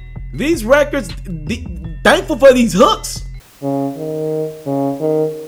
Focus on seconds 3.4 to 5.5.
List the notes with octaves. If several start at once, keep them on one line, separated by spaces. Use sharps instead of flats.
C#3
D#3
C#3
D#3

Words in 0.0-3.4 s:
these records, thankful for these hooks.